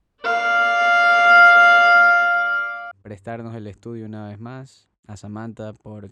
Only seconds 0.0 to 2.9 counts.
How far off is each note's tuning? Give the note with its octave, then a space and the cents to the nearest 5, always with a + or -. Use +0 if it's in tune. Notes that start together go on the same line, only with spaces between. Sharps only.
D5 -5 F5 +0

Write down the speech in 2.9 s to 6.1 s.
prestarnos el estudio una vez más. A Samantha por...